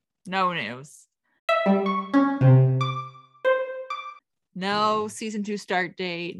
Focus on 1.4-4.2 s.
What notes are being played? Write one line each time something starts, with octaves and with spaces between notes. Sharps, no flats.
E5
G3
C#6
C#4
C3
D6
C5
D6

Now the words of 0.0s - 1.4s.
No news.